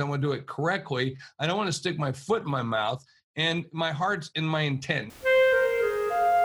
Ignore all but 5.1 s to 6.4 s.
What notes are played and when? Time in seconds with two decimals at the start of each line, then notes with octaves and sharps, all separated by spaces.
5.24 C5
5.53 A#4
5.81 G#4
6.11 F5